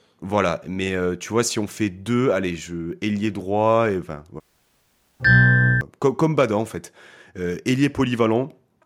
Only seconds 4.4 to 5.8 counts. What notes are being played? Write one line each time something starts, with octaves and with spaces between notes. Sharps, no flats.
B1 G6 A6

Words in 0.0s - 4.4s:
Voilà, mais euh, tu vois, si on fait deux, allez, je ailier droit, et, enfin,